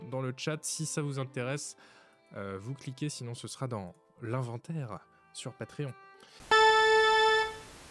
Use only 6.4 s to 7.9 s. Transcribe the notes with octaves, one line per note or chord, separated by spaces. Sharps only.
A4 A6